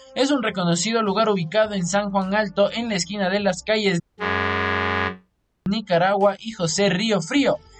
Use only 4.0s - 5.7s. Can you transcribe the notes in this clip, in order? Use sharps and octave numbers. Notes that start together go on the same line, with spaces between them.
F#2 G#3